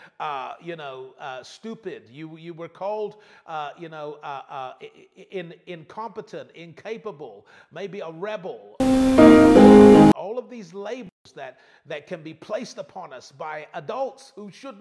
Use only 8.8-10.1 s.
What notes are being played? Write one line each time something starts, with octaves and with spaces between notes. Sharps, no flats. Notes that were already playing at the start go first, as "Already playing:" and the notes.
Already playing: C4
A#3 D#4
G#3 C4
D#3 G#3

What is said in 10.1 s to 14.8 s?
All of these labels that, that can be placed upon us by adults who should